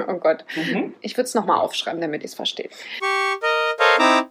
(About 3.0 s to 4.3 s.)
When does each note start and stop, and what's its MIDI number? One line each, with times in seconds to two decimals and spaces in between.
3.02 3.33 67
3.02 3.33 85
3.43 3.71 70
3.43 3.71 75
3.80 3.96 69
3.80 3.96 70
3.80 3.96 72
3.80 3.96 73
3.80 3.96 75
3.80 3.96 77
3.99 4.18 60
3.99 4.18 63
3.99 4.18 64
3.99 4.18 82
3.99 4.18 86
3.99 4.18 88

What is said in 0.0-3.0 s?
Oh Gott. Mhm. Ich würde es nochmal aufschreiben, damit ihr es versteht.